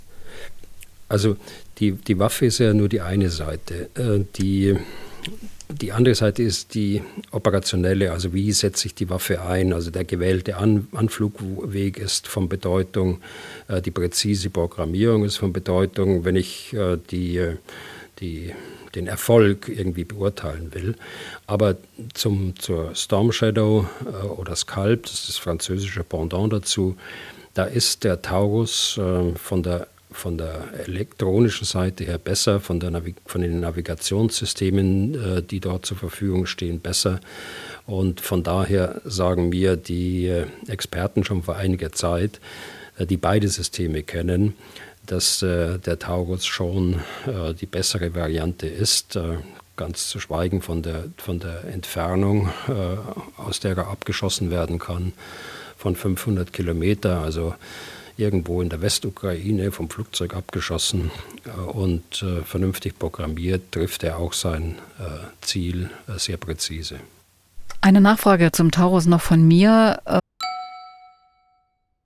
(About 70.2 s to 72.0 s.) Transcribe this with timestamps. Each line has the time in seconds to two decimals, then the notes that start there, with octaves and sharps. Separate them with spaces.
70.41 F#5 E6